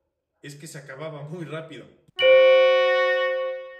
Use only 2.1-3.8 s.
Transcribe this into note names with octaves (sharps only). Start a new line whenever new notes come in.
F#4 C5 D7 F#7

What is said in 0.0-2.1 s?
es que se acababa muy rápido,